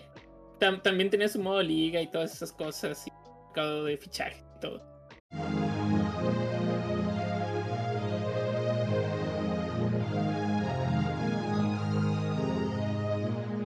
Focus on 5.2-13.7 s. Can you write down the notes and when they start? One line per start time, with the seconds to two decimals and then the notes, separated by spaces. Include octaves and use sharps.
5.29 F2 D#3 G#3 F5
5.59 G#2 D#3 G#3 G#5
5.87 F2 F3 G#3 D#5
6.17 A#2 G#3 C5
6.46 A#2 F3 G#3 D#5
6.75 F2 F3 G#3
7.04 G#2 F3 G#3 F5
7.34 G#2 F3 G#3 G#5
7.63 A#2 G#3 F5
7.92 G#2 F3 G#3 D#5
8.22 A#2 G#3 C5
8.50 A#2 G#3 D#5
8.80 G#2 D#3 G#3 C5
9.10 F2 D#3 G#3 D#5
9.39 F2 F3 G#3
9.68 A#2 F3 G#3
9.97 G#2 D#3 G#3 F5
10.26 G#2 G#3 G#5
10.55 F2 C3 F3 A#5
10.84 F2 D#3 G#3 F5
11.14 A#2 G#3 G#5
11.43 G#2 D#3 G#3 D#6
11.72 G#2 D#3 G#3 F6
12.01 G#2 D#3 G#3 D#6
12.30 F2 C3 G#3 A#5
12.60 G#2 G#3 D#5
12.89 G#2 G#3
13.18 A#2 G#3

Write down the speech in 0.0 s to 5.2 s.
tam- también tenía su modo liga y todas esas cosas y mercado de fichaje y todo.